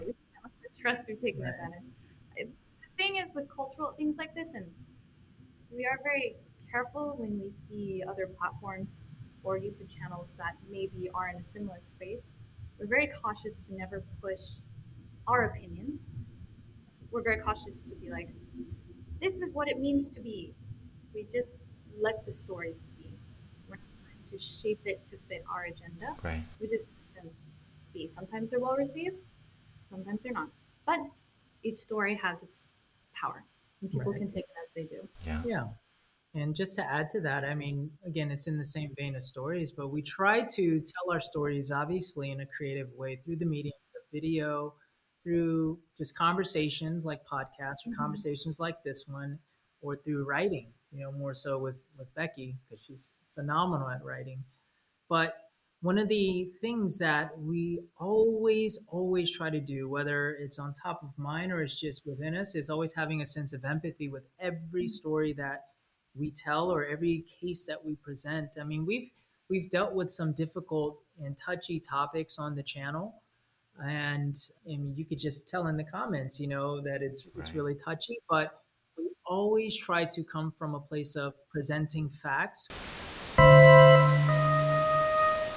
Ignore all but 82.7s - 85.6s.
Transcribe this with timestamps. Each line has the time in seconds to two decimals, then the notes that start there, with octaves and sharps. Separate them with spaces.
83.38 D3 C5 E5 B5
84.29 D#5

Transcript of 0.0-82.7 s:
But we cannot trust through taking Right. advantage. It- the thing is with cultural things like this, and we are very careful when we see other platforms or YouTube channels that maybe are in a similar space. We're very cautious to never push our opinion. We're very cautious to be like, this is what it means to be. We just let the stories be. We're not trying to shape it to fit our agenda. Right. We just let them be. Sometimes they're well received, sometimes they're not. But each story has its power, and people Right. can take it as they do. Yeah. Yeah. And just to add to that, I mean, again, it's in the same vein of stories, but we try to tell our stories obviously in a creative way through the mediums of video, through just conversations like podcasts or Mhm. conversations like this one, or through writing, you know, more so with, with Becky, because she's phenomenal at writing. But one of the things that we always, always try to do, whether it's on top of mind or it's just within us, is always having a sense of empathy with every story that we tell or every case that we present. I mean, we've we've dealt with some difficult and touchy topics on the channel. And I mean, you could just tell in the comments, you know, that it's it's really touchy, but we always try to come from a place of presenting facts.